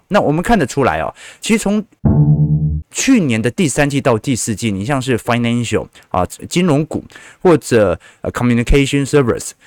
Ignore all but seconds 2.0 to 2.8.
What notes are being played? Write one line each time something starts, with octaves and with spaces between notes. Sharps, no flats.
D#2 D3 A3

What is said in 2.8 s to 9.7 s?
去年的第三季到第四季，你像是 financial 啊金融股 或者 communication service